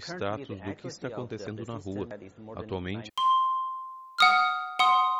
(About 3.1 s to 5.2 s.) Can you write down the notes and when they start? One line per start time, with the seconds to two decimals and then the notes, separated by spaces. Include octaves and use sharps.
3.18 C6
4.18 F#5 D#6 F6
4.79 F#5 C6 D#6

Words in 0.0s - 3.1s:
status do que está acontecendo na rua. Atualmente,